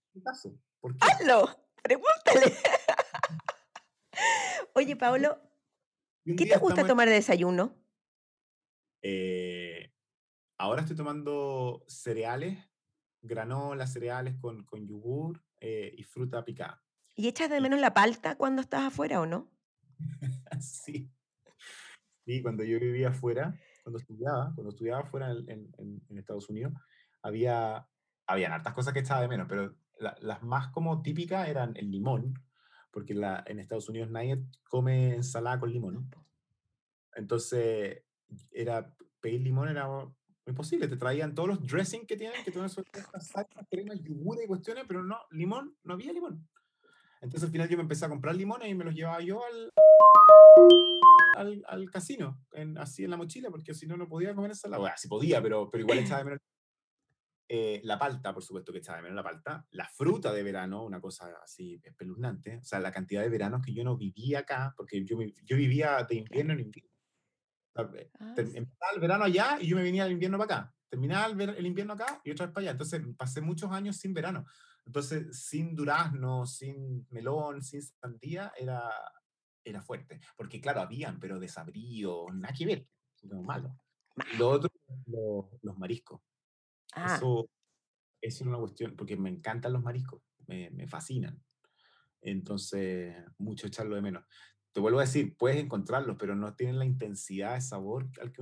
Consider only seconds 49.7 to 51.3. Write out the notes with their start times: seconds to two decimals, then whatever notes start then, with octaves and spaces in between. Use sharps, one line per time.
49.77 D#5
50.00 C6
50.15 D#6
50.29 D#5
50.57 F4
50.70 G7
51.02 C6
51.19 G#6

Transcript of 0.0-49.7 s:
caso. ¿Por qué? ¡Hazlo! Pregúntale. Oye, Pablo, ¿qué te gusta tomar de desayuno? Eh, ahora estoy tomando cereales, granola, cereales con, con yogur eh, y fruta picada. ¿Y echas de menos la palta cuando estás afuera o no? sí. Sí, cuando yo vivía afuera, cuando estudiaba, cuando estudiaba afuera en, en, Estados Unidos, había, habían hartas cosas que echaba de menos, pero las más como típicas eran el limón, porque la, en Estados Unidos nadie come ensalada con limón. Entonces, era, pedir limón era imposible, te traían todos los dressings que tienen, que todas estas salsas, cremas, yogur y cuestiones, pero no, limón, no había limón. Entonces al final yo me empecé a comprar limones y me los llevaba yo al,